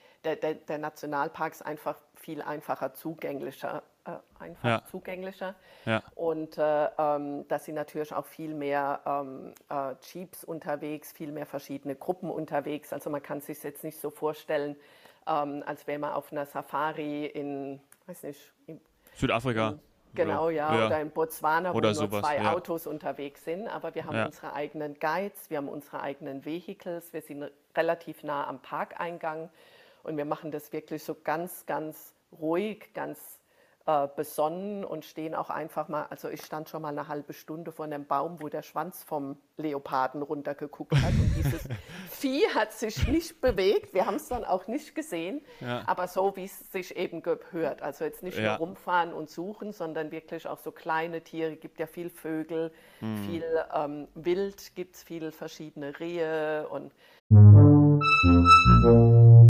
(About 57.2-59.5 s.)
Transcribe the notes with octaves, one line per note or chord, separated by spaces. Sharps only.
G#2
D3
E6
F2
E6
A#1
A#2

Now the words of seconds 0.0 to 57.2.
der, der, der Nationalpark ist einfach viel einfacher zugänglicher äh, einfach ja. zugänglicher. Ja. Und äh, ähm, da sind natürlich auch viel mehr ähm, äh, Jeeps unterwegs, viel mehr verschiedene Gruppen unterwegs. Also man kann sich jetzt nicht so vorstellen, ähm, als wäre man auf einer Safari in, weiß nicht, in, Südafrika. In, Genau, oder, ja, ja, oder in Botswana, wo oder nur sowas, zwei ja. Autos unterwegs sind. Aber wir haben unsere eigenen Guides, wir haben unsere eigenen Vehicles, wir sind relativ nah am Parkeingang und wir machen das wirklich so ganz, ganz ruhig, ganz äh, besonnen und stehen auch einfach mal, also ich stand schon mal eine halbe Stunde vor einem Baum, wo der Schwanz vom Leoparden runtergeguckt hat und dieses Vieh hat sich nicht bewegt. Wir haben es dann auch nicht gesehen, ja. aber so wie es sich eben gehört. Also jetzt nicht ja. nur rumfahren und suchen, sondern wirklich auch so kleine Tiere. Es gibt ja viel Vögel, mhm. viel ähm, Wild, gibt es viel verschiedene Rehe und